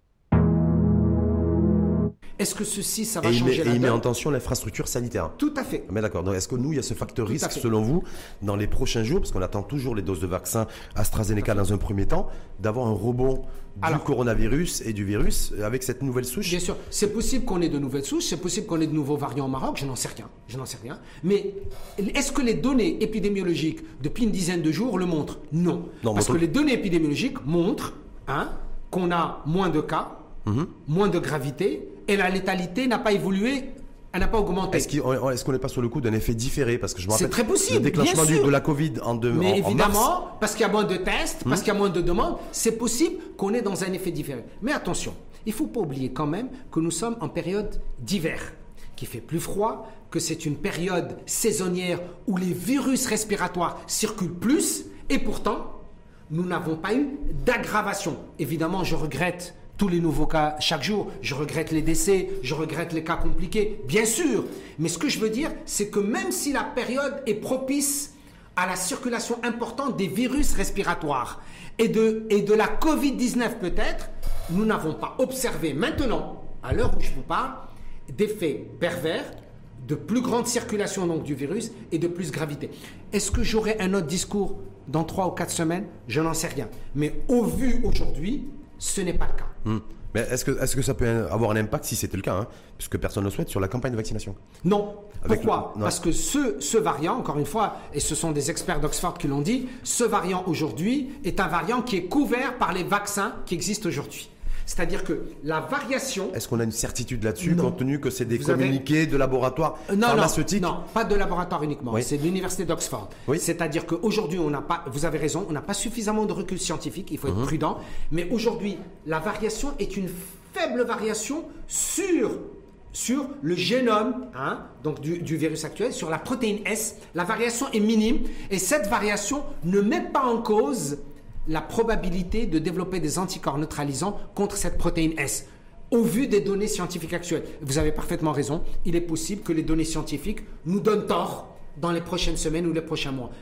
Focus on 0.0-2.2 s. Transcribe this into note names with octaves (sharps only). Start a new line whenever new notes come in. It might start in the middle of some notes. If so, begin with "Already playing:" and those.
E2 A#2 E3 G#3